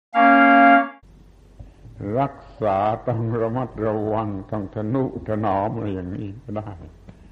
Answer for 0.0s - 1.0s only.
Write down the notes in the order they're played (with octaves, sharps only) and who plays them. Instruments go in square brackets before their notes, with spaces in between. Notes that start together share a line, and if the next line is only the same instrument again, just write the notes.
[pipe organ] A#3 C#4 F5